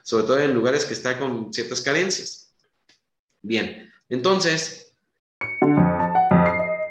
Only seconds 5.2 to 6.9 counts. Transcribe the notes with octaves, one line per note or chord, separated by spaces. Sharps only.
C#7
D3
F2
A5
F#5
F2
C7
D#5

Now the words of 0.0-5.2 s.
Sobre todo en lugares que está con ciertas carencias. Bien, entonces,